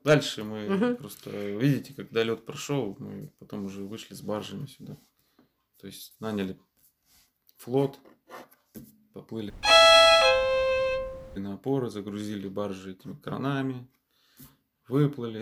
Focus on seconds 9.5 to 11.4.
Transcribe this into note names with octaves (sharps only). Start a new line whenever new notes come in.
E5 G#5
C5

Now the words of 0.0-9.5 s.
дальше мы угу. просто, видите, когда лед прошел, мы потом уже вышли с баржами сюда. То есть наняли флот, поплыли